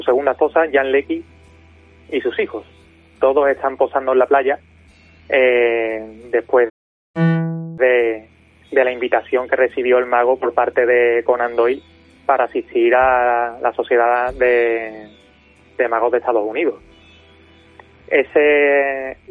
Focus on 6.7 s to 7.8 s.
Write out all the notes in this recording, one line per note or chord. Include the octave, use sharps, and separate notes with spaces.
E3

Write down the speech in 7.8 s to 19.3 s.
de, de la invitación que recibió el mago por parte de Conan Doyle para asistir a la Sociedad de, de Magos de Estados Unidos. Ese,